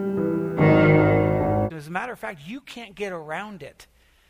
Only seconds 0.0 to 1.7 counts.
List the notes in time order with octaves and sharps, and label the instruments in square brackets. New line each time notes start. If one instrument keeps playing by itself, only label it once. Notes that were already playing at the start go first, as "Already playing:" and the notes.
Already playing: [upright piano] G3
E3
[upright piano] G#1 [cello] D#3
[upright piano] G#1
G#1